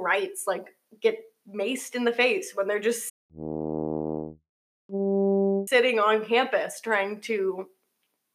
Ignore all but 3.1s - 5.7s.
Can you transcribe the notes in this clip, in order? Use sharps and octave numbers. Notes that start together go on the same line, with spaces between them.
D#2
G3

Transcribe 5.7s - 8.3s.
sitting on campus trying to